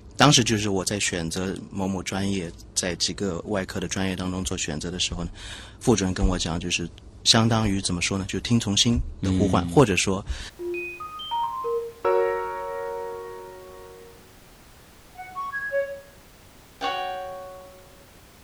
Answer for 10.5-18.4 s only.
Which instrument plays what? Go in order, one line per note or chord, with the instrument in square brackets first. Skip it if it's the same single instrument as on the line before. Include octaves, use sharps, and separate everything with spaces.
[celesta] F4
D#7
D#6
G7
A#5
C6
A#4
[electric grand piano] F#4 A#4 C#5 A#5 E6
[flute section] F#5
C#6
G#6
C#5
[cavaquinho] F#4 C#5 F#5 G5